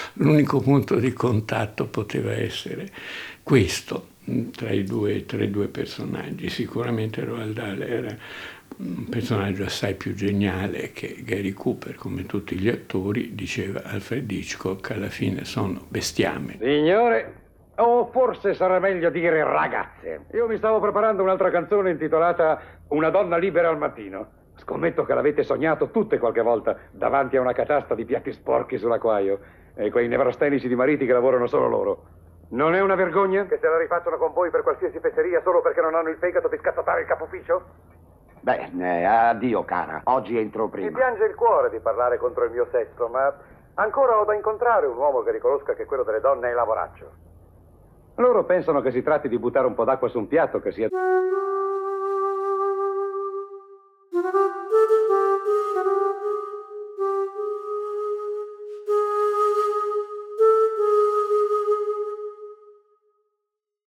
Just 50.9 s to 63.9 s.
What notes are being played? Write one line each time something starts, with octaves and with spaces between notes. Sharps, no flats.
F#4
G4
F4
F#4
G4
A4
A4
G4
G#4
F#4
G4
G#4
G4
G#4
G#4
A4
G#4